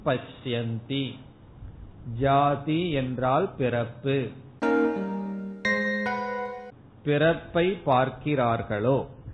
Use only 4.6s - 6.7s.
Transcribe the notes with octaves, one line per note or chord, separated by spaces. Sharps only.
A#3 C#4 D#4 A#4
G3
G#3 C5 A#6 C7
B4 F#5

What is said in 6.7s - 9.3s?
பிறப்பை பார்க்கிறார்களோ?